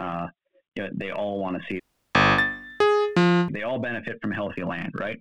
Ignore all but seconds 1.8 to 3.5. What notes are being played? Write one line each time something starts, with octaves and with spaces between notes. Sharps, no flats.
G1
A6
G#4
F3